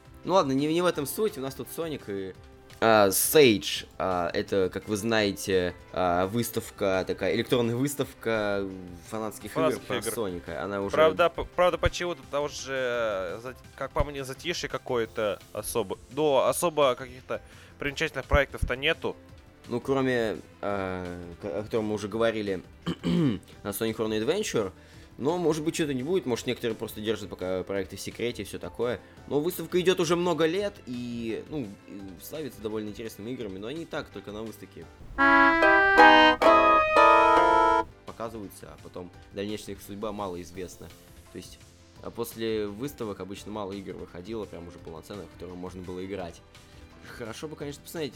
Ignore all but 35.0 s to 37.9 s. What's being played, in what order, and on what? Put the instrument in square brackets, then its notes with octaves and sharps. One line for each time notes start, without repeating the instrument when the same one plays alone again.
[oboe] C#4 [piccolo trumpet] E4 [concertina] B5
[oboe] G4 [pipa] D#5
[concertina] B3 C6 [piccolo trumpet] D#4 [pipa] B4 G#5
[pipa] C3 A3 E4 [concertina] C#5 [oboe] D#5 [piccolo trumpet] D#6
[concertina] E4 A4 A#4 [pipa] D5
[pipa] F3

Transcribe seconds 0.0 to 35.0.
Ну ладно, не, не в этом суть, у нас тут Соник и Uh, Sage, uh, это, как вы знаете, uh, выставка, такая электронная выставка фанатских, фанатских игр, игр про Соника. Она уже... Правда, правда почему-то там уже, как по мне, затишье какое-то особо. Но особо каких-то примечательных проектов-то нету. Ну, кроме, о котором мы уже говорили, на Sonic Horror Adventure, но, может быть, что-то не будет, может, некоторые просто держат пока проекты в секрете и все такое. Но выставка идет уже много лет и, ну, славится довольно интересными играми, но они и так только на выставке